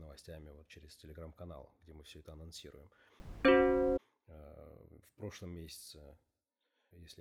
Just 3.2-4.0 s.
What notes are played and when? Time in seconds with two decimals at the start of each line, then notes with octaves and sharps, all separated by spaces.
3.45 C#4 F#4 C5